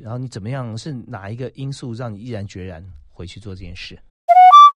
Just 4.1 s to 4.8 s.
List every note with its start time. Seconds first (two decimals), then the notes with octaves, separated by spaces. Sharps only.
4.29 F5
4.35 F#5
4.52 D6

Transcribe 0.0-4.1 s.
然后你怎么样？是哪一个因素让你毅然决然回去做这件事？